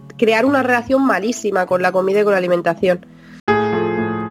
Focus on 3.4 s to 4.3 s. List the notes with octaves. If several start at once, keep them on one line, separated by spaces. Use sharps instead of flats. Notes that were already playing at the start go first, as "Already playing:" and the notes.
A2 G#4
F3 A3
A2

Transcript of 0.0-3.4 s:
crear una relación malísima con la comida y con la alimentación.